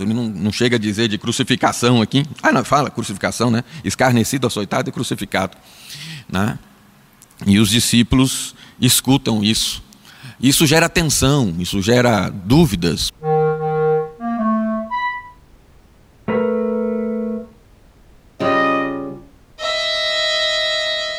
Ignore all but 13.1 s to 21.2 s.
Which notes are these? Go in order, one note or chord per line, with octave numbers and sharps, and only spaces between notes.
D#3
D#3
A#3
A3
B5
A3 A#4 B4
C#3 G3 F4 D#5
D#5 E5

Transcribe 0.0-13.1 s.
Ele não, não chega a dizer de crucificação aqui. Ah, não, fala crucificação, né? Escarnecido, açoitado e crucificado. Né? E os discípulos escutam isso. Isso gera tensão, isso gera dúvidas.